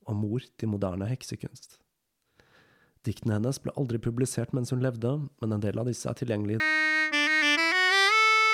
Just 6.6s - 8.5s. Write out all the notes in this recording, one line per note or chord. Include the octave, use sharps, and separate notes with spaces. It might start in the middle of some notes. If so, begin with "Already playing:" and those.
Already playing: D#4
D4
D#4
D4
E4
F#4
G4
A4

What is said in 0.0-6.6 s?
og mor til moderne heksekunst. Diktene hennes ble aldri publisert mens hun levde, men en del av disse er tilgjengelige